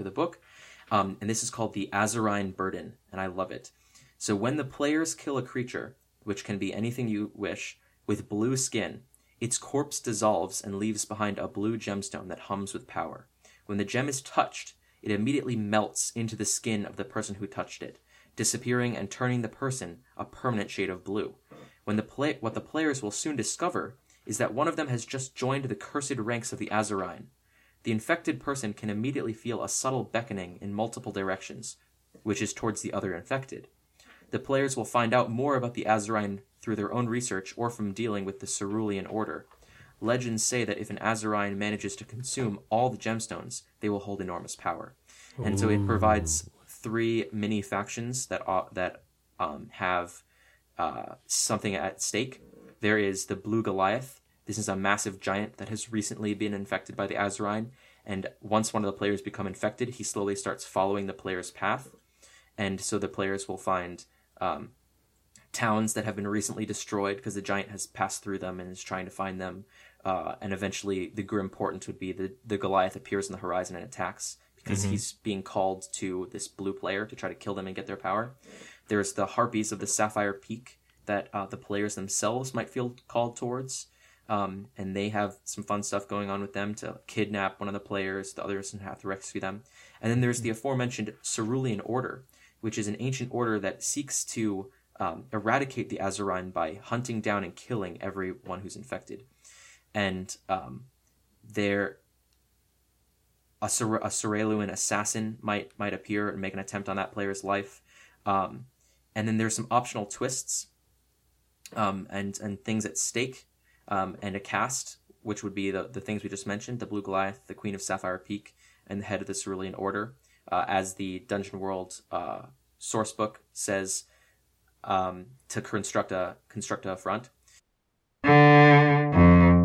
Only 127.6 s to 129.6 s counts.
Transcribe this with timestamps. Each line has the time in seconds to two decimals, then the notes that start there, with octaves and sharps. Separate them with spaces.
128.25 D3
129.13 F2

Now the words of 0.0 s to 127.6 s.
the book, um, and this is called the Azurine Burden, and I love it. So when the players kill a creature, which can be anything you wish, with blue skin, its corpse dissolves and leaves behind a blue gemstone that hums with power. When the gem is touched, it immediately melts into the skin of the person who touched it, disappearing and turning the person a permanent shade of blue. When the play- what the players will soon discover is that one of them has just joined the cursed ranks of the Azurine. The infected person can immediately feel a subtle beckoning in multiple directions, which is towards the other infected. The players will find out more about the Azurine through their own research or from dealing with the Cerulean Order. Legends say that if an Azurine manages to consume all the gemstones, they will hold enormous power. And so it provides three mini factions that uh, that um, have uh, something at stake. There is the Blue Goliath. This is a massive giant that has recently been infected by the Azurine, and once one of the players become infected, he slowly starts following the player's path, and so the players will find um, towns that have been recently destroyed because the giant has passed through them and is trying to find them. Uh, and eventually the grim portent would be the the Goliath appears on the horizon and attacks because he's being called to this blue player to try to kill them and get their power. There's the harpies of the Sapphire Peak that uh, the players themselves might feel called towards. Um, and they have some fun stuff going on with them to kidnap one of the players, the others and have to rescue them. And then there's the aforementioned Cerulean Order, which is an ancient order that seeks to um, eradicate the Azurine by hunting down and killing everyone who's infected. And um, they're a, Cer- a Cerulean assassin might might appear and make an attempt on that player's life. Um, and then there's some optional twists um, and and things at stake, um, and a cast, which would be the the things we just mentioned: the Blue Goliath, the Queen of Sapphire Peak, and the head of the Cerulean Order. Uh, as the Dungeon World uh, sourcebook says, um, to construct a construct a front.